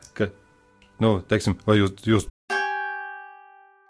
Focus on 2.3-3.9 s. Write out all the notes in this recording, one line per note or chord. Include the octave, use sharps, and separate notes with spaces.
G4 G5 G#5 C#6